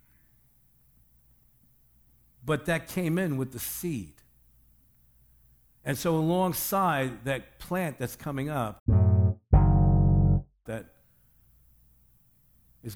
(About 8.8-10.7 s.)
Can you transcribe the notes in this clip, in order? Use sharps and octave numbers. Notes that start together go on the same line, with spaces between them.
F#2 A2
F#1 D#3